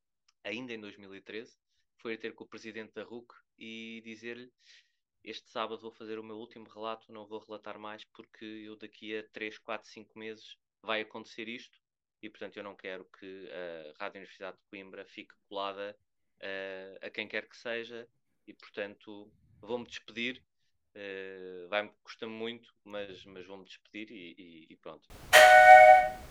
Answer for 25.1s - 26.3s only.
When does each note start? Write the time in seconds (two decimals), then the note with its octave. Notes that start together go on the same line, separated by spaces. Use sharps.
25.34 D#5 F#5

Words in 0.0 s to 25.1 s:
ainda em 2013, foi ter com o presidente da RUC e dizer-lhe este sábado vou fazer o meu último relato, não vou relatar mais porque eu daqui a 3, 4, 5 meses vai acontecer isto e portanto eu não quero que a Rádio Universidade de Coimbra fique colada eh, a quem quer que seja e portanto vou-me despedir. eh, vai-me custar muito, mas, mas vou-me despedir e, e- e pronto.